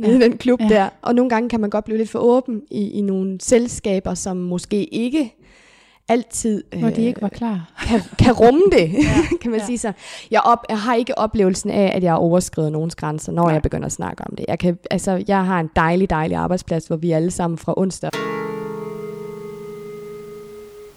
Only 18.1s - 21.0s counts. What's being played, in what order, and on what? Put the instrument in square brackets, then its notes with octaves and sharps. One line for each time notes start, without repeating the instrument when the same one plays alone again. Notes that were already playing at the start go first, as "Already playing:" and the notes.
[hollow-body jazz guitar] C#3 E3 G#3 [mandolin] A3 A#4 [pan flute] G#4